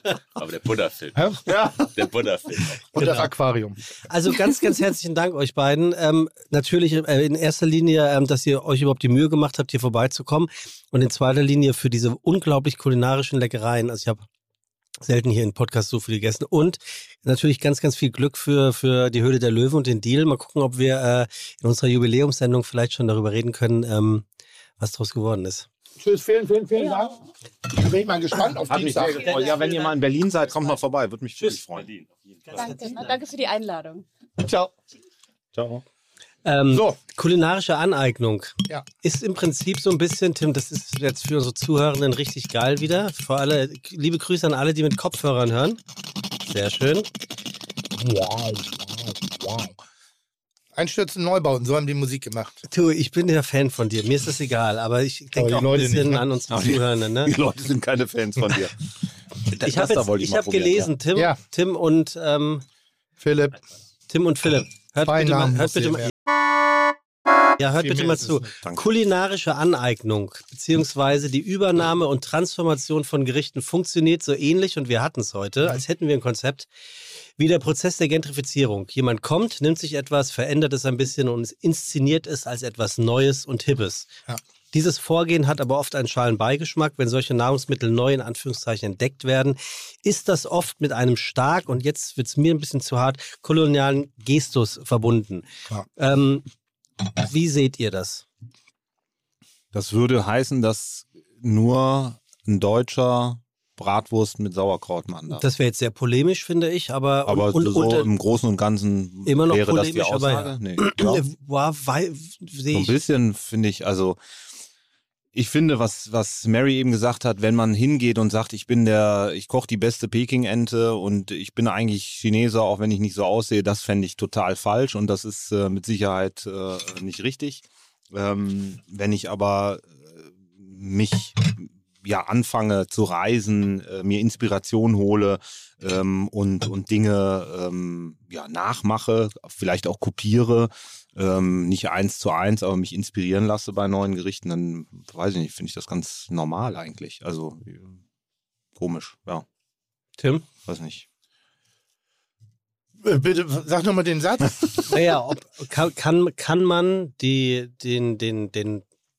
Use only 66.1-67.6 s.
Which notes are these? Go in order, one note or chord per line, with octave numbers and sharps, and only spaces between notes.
D4 D5 B5 C#6
C#4 D4 E4 F#4 F5 G#5